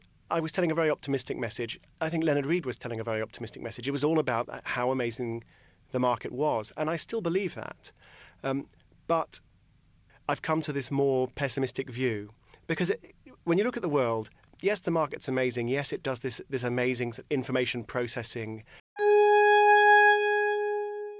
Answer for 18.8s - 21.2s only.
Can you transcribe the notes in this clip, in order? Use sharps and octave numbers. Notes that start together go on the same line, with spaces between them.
G#4 G#5